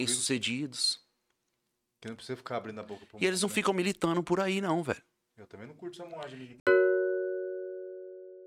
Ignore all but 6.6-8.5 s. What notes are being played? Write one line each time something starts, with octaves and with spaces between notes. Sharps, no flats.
F#4 A#4 C#5 F#6